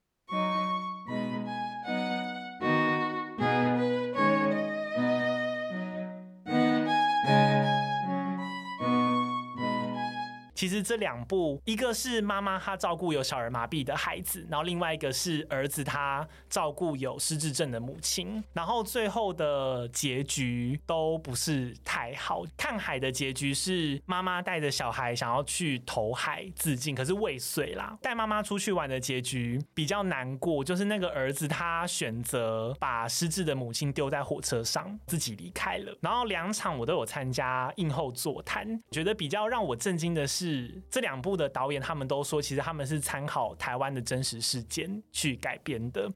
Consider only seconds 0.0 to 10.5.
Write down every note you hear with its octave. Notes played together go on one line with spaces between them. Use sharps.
F#3 D#4 C#6
B2 G#3 D#4 B5
G#5
F#3 B3 D#4 F#5
D#3 B3 D#4 F#4
B2 B3 D#4 G#4
B4
D#3 G#3 C#4 C#5
D#5
B2 B3 D#4
F#3 D#4
D#3 B3 D#4 F#5
G#5
C#3 G#3 D#4 G#5
G#5
F#3 C#4
B5
B2 B3 D#4 C#6
B2 G#3 D#4 B5
G#5